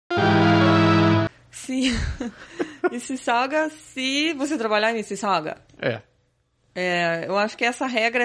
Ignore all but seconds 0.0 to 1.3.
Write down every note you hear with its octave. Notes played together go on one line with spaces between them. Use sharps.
F4
G#2 E3 G4
F5
C#5
E5